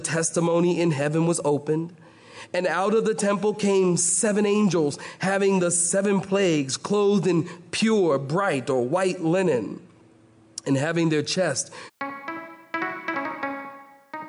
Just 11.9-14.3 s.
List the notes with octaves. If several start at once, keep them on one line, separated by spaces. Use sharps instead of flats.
C#4
E4
E4
F#4
E4
C#4
D#4
C#4
D#4